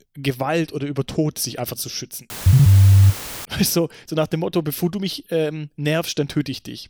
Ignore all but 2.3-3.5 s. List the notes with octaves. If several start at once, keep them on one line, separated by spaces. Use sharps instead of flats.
F#2
C3
C#3
G2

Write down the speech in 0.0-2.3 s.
Gewalt oder über Tod sich einfach zu schützen.